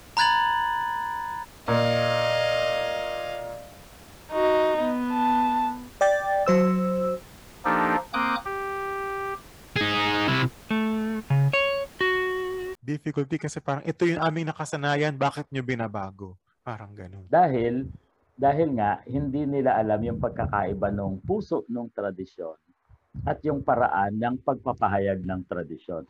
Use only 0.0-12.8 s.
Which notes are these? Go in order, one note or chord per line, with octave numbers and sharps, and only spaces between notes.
A#5 B5 F#6 G#6 A6 F#7
A#2 D#5 F5
D#4 F#4
B3
A5
D5 G5 A6
F#3 C5 E6
F3 A#3 D4 D#4 G4 A4
A#3 C4 D6 D#6 F#6 G6
G4
D#4 G#4
C3 E4
A3
C#3
C#5
F#4